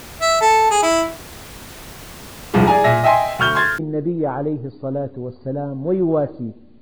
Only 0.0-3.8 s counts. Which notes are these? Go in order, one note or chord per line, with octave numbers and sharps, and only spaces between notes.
E5
A4
G#4
E4
D#1 C2 G2 F3 G#3 E4
G#4 D5 G#5 A#5
A#2 E5 G#5 A#6
D#5 E5 G5 G#5 C6
D2 C#6 F6 G6 G7
C6 G#6 A6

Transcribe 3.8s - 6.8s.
النبي عليه الصلاة والسلام ويواسيه